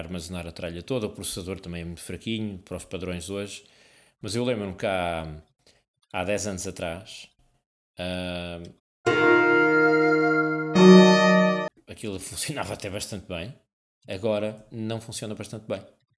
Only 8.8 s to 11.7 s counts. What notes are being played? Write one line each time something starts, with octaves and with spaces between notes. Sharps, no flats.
D#3 F4 F5
F#3 F#4 D5 D#5 A5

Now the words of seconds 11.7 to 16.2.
aquilo funcionava até bastante bem, agora não funciona bastante bem.